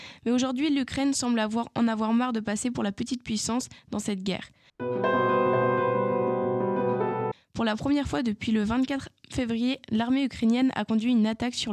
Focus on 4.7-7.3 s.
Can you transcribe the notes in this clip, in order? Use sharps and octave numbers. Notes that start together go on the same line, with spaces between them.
B2 B4
G3
C5
B2
G3 B4
B2
C5
G3
B2 B4
G3
B2
G3
B2
G3
B2 B4
G3 B4
A4
B2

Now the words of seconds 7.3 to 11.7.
Pour la première fois depuis le 24 février, l'armée ukrainienne a conduit une attaque sur